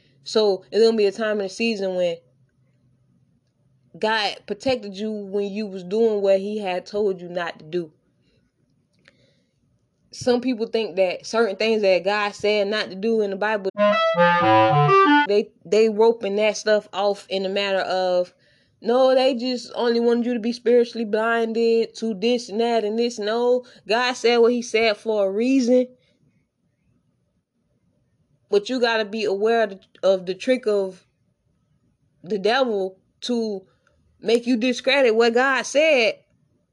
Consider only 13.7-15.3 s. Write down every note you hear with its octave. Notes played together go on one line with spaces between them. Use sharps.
G#3
E5
F3
A2
D3
G4
D4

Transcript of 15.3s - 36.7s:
they they roping that stuff off in the matter of no, they just only wanted you to be spiritually blinded to this and that and this. No, God said what He said for a reason. But you got to be aware of the, trick of the devil to make you discredit what God said